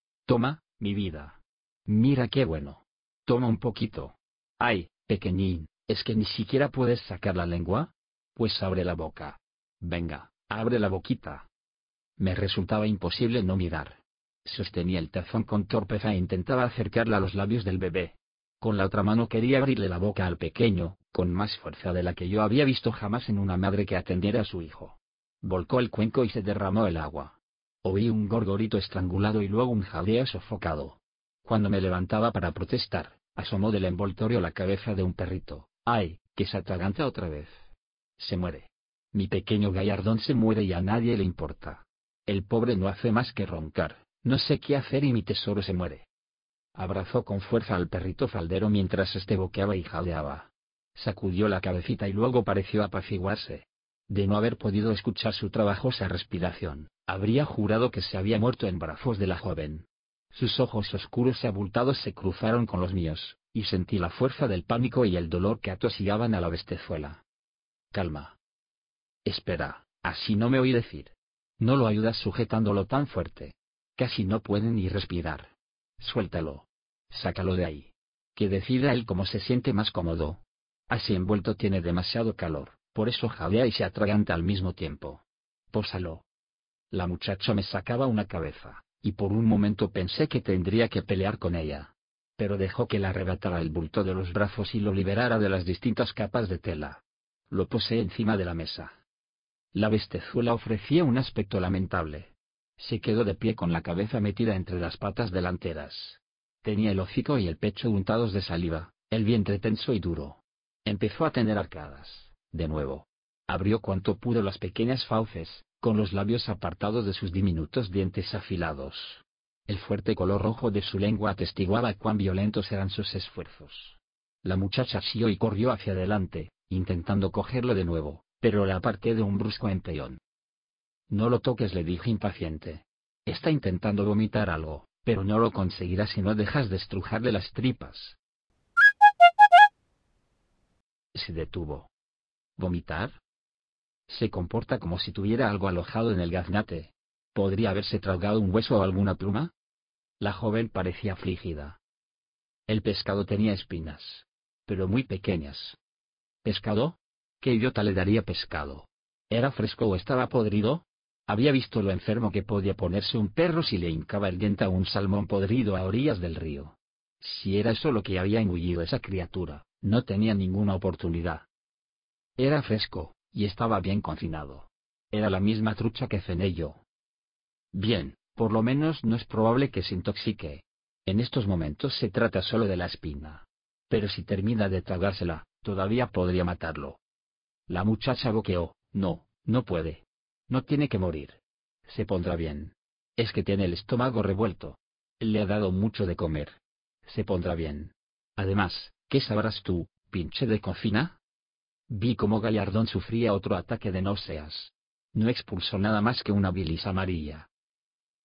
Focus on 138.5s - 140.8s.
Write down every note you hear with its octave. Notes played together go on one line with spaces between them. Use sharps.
F6
G#6
G#5
F5
G#5
F5
G#5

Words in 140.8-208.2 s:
Se detuvo. ¿Vomitar? Se comporta como si tuviera algo alojado en el gaznate. ¿Podría haberse tragado un hueso o alguna pluma? La joven parecía afligida. El pescado tenía espinas. Pero muy pequeñas. ¿Pescado? ¿Qué idiota le daría pescado? ¿Era fresco o estaba podrido? Había visto lo enfermo que podía ponerse un perro si le hincaba el diente a un salmón podrido a orillas del río. Si era eso lo que había engullido esa criatura, no tenía ninguna oportunidad. Era fresco, y estaba bien cocinado. Era la misma trucha que cené yo. Bien, por lo menos no es probable que se intoxique. En estos momentos se trata solo de la espina. Pero si termina de tragársela, todavía podría matarlo. La muchacha boqueó, no, no puede. No tiene que morir. Se pondrá bien. Es que tiene el estómago revuelto. Le ha dado mucho de comer. Se pondrá bien. Además, ¿qué sabrás tú, pinche de cocina? Vi cómo Gallardón sufría otro ataque de náuseas. No expulsó nada más que una bilis amarilla.